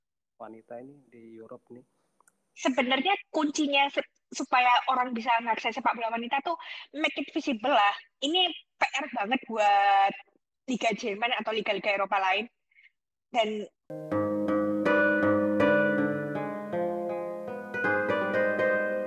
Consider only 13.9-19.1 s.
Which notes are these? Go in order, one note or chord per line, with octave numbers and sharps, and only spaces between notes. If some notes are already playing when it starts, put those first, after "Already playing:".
Already playing: D#3 C5
G#2
G#2
G#2 B4 D5
G#2
D3 B4 D5
D3
G#3
F3
G#3
B3
B4
G#2 G#4 C5
B4 D5
G3
C5 D#5
B3 C5 D#5